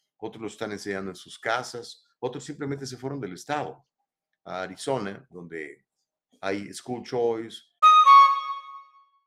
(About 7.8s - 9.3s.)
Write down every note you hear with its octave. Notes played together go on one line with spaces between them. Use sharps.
D#6
C#6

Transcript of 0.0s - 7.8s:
otros lo están enseñando en sus casas, otros simplemente se fueron del estado a Arizona, donde hay school choice